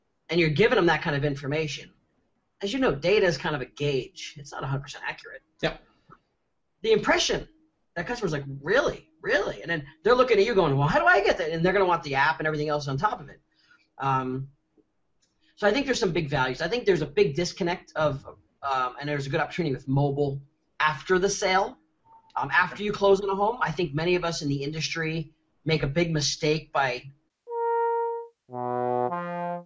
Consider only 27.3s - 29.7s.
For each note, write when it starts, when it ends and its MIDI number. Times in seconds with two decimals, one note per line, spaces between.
27.49 28.24 70
28.51 29.08 47
29.09 29.57 53